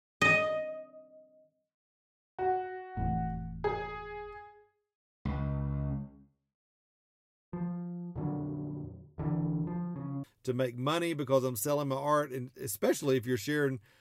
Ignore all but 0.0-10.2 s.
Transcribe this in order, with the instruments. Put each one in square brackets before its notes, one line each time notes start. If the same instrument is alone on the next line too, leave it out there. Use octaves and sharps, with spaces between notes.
[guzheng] D#5
[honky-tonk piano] F#4
[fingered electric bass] F1 E2 A2
[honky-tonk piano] G#4
[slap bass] C#2
[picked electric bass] F3
F2 A#2 D3 F#3
F1 D3 E3
F3
C#3